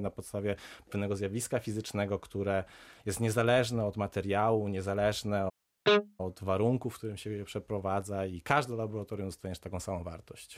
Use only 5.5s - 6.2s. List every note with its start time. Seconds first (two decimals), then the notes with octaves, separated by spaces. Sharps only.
5.87 G#3